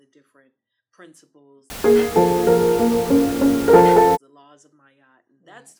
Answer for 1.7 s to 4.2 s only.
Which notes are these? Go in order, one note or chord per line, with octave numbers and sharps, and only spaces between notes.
A#3 G#4
F3 A4
F3 A#4
A#3
C#4
C#4
A#4
F3 A4
A4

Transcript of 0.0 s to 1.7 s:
the different principles,